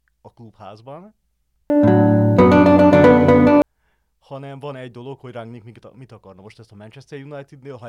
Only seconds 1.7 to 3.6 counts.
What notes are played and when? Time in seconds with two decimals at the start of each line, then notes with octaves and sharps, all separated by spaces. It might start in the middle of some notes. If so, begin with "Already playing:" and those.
Already playing: D4
1.83 A2 F#3
2.38 F#2 F#3 B3
2.52 D4
2.66 D4
2.79 D4
2.92 F#2 D3 F#3 D4
3.04 B3
3.28 B3
3.47 D4